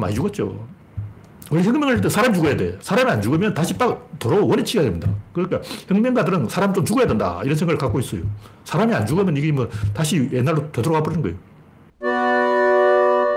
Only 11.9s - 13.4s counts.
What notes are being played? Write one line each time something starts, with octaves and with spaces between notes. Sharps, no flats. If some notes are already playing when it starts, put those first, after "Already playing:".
B3 F#4 D5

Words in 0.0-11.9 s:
많이 죽었죠. 원래 혁명을 할때 사람 죽어야 돼. 사람이 안 죽으면 다시 빡 도로 원위치가 됩니다. 그러니까 혁명가들은 사람 좀 죽어야 된다. 이런 생각을 갖고 있어요. 사람이 안 죽으면 이게 뭐 다시 옛날로 되돌아가 버리는 거예요.